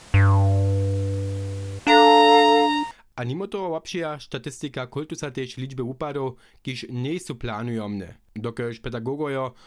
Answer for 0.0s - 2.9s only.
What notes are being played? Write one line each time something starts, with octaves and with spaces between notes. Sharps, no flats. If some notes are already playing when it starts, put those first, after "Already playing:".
G2
D4 A4 F5 A#5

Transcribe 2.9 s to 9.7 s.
a mimo toho obšija statistika kultusa też liczby upadów, kiż nie są planujomne, dokiż pedagogojo